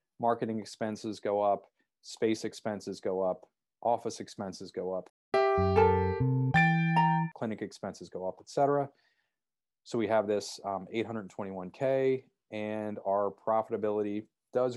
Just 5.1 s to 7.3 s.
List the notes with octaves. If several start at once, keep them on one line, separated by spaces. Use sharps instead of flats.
G4 E5
F#2
A4 A#4 A5
C3
E3 G5 A6 D7
A#5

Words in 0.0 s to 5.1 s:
Marketing expenses go up, space expenses go up, office expenses go up,